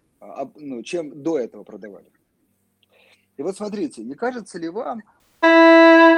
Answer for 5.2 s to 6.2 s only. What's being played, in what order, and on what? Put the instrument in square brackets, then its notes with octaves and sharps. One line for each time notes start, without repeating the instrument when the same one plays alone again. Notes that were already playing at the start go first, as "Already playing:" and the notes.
[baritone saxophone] E4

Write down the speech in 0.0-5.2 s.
а, ну, чем до этого продавали. И вот смотрите, не кажется ли вам,